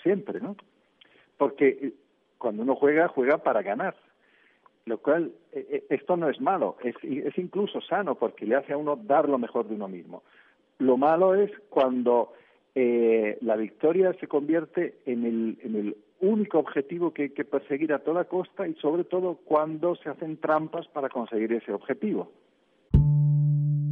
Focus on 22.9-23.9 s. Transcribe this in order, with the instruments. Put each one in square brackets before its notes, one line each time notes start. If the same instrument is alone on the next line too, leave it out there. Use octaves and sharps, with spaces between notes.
[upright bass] D3